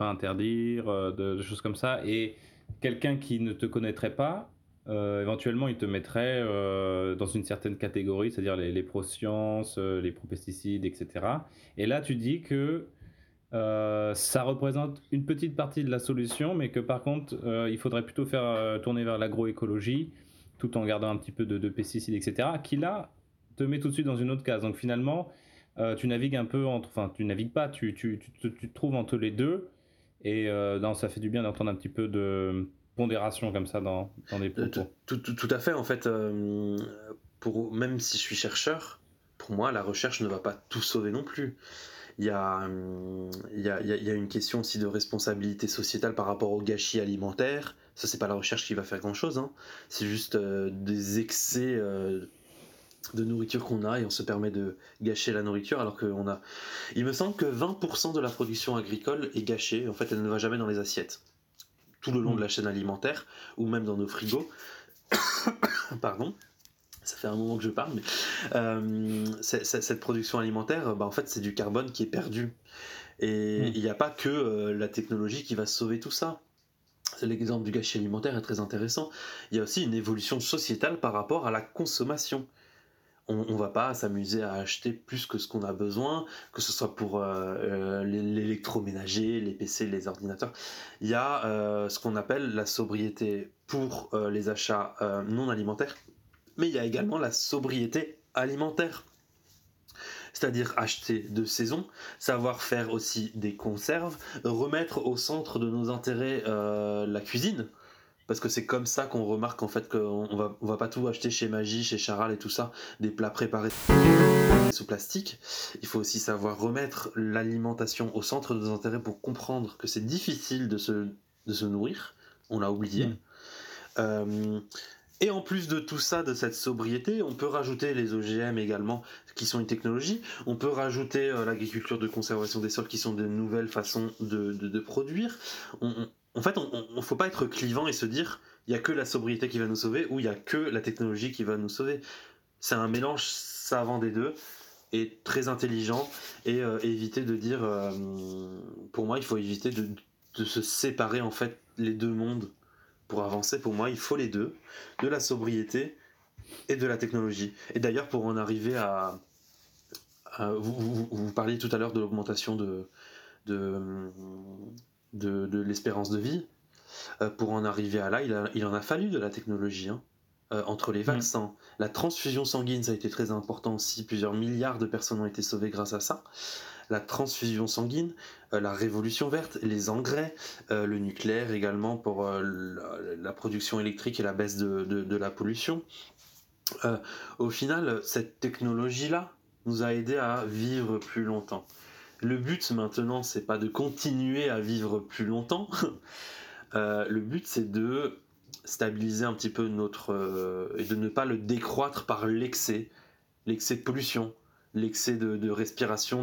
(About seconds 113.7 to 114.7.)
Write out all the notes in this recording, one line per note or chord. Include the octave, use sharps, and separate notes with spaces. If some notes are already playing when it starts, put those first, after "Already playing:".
C#3 F3 F#3 A3
E3
C#3 F#3 A3
B2 G3 G#3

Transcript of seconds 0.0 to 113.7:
pas interdire, euh, de, de, choses comme ça, et quelqu'un qui ne te connaîtrait pas euh, éventuellement, il te mettrait euh, dans une certaine catégorie, c'est-à-dire les, les pro-sciences, les pro-pesticides, etc. Et là, tu dis que ça représente une petite partie de la solution, mais que par contre, il faudrait plutôt faire tourner vers l'agroécologie, tout en gardant un petit peu de, pesticides, etc. Qui là te met tout de suite dans une autre case. Donc finalement, tu navigues un peu entre, enfin, tu navigues pas, tu, tu, tu, tu, te trouves entre les deux. Et non, ça fait du bien d'entendre un petit peu de pondération comme ça dans, dans les propos. Tout, tout, tout, à fait, en fait, euh, pour, même si je suis chercheur, pour moi, la recherche ne va pas tout sauver non plus. Il y, a, il, y a, il y a une question aussi de responsabilité sociétale par rapport au gâchis alimentaire. Ça, c'est pas la recherche qui va faire grand chose. Hein. C'est juste euh, des excès euh, de nourriture qu'on a et on se permet de gâcher la nourriture alors qu'on a. Il me semble que 20% de la production agricole est gâchée. En fait, elle ne va jamais dans les assiettes tout le long de la chaîne alimentaire ou même dans nos frigos. Pardon. Ça fait un moment que je parle, mais euh, cette production alimentaire, bah, en fait, c'est du carbone qui est perdu. Et mm. il n'y a pas que euh, la technologie qui va sauver tout ça. L'exemple du gâchis alimentaire est très intéressant. Il y a aussi une évolution sociétale par rapport à la consommation on, ne va pas s'amuser à acheter plus que ce qu'on a besoin, que ce soit pour euh, l'électroménager, les PC, les ordinateurs. Il y a ce qu'on appelle la sobriété pour les achats non alimentaires, mais il y a également la sobriété alimentaire. C'est-à-dire acheter de saison, savoir faire aussi des conserves, remettre au centre de nos intérêts la cuisine, parce que c'est comme ça qu'on remarque en fait qu'on va, on va pas tout acheter chez Magie, chez Charal et tout ça, des plats préparés